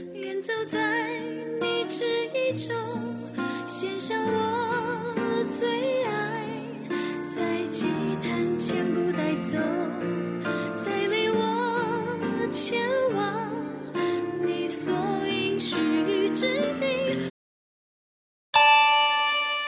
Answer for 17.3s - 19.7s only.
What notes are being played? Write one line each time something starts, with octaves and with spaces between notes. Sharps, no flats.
D5 A5